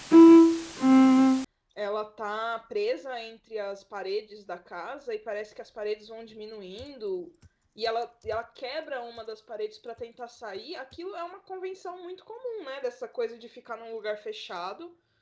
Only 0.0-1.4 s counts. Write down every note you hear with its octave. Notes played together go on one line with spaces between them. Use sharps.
E4
C4